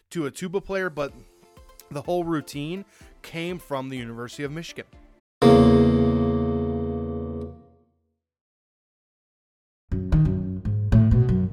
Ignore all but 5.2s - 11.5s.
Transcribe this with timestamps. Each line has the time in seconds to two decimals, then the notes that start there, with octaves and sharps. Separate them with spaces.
5.42 E2 C#3 A#3
9.92 F#2
10.12 D#3
10.25 F#2
10.65 G#2
10.92 A2
11.11 B2
11.29 F#2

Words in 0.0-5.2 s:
to a tuba player, but the whole routine came from the University of Michigan.